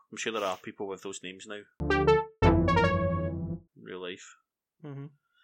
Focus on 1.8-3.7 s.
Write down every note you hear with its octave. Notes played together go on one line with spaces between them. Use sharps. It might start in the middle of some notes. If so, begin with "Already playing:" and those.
Already playing: D2 D3 F3
G4
A4
G1 F2 E3 A4
C#5
A#4
C#5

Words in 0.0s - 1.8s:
I'm sure there are people with those names now in